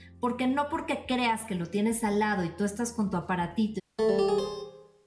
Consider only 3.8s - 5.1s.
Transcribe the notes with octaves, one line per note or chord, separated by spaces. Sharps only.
A3
G3
G4
G#4
C5